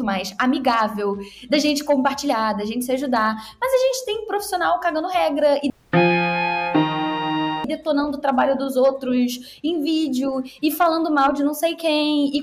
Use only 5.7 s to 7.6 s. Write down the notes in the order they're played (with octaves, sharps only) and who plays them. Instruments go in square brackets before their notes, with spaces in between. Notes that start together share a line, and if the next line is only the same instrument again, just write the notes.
[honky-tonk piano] F3 [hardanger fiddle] G#5
[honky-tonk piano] D#3 [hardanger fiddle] A#5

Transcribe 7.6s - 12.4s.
detonando o trabalho dos outros em vídeo e falando mal de não sei quem e